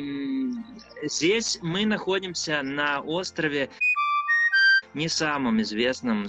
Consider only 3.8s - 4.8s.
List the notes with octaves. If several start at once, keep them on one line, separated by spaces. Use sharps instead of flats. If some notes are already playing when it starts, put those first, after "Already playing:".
D#7
D6
A#6
G6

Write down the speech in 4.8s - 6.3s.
не самом известном